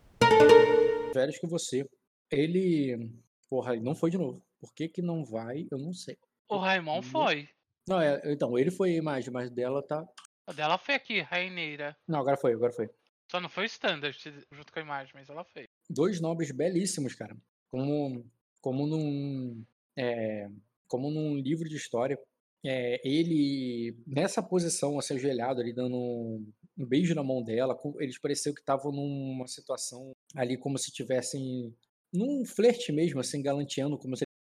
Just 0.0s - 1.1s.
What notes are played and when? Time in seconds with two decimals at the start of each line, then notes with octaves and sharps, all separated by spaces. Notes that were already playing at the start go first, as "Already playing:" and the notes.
0.21 A#4
0.31 A4
0.40 D4
0.49 A#4